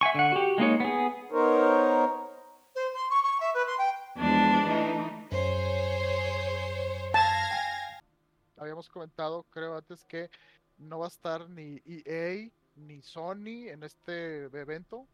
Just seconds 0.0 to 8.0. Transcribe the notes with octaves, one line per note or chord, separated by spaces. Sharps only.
E5 F#5 G#5 C#6
D3 F#5
F#4 G4
G#3 A#3 D#4 C#5
B3 G#4
B3 D#4 A#4 C5 C#5
C5
C6
C#6
C#6
E5
B4
C6
G5
E2 F3 G#3 D4
E3 A3 D#4
F#2 G#4 C5 C#5
F5 A5 G#6 A#6
G5 G#5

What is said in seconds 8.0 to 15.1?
habíamos comentado, creo antes, que no va a estar ni EA ni Sony en este evento.